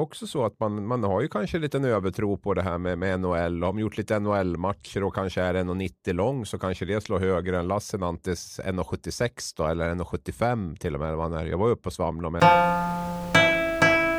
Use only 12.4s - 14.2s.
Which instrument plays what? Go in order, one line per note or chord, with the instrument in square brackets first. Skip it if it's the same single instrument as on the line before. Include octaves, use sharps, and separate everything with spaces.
[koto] F3
E4
E4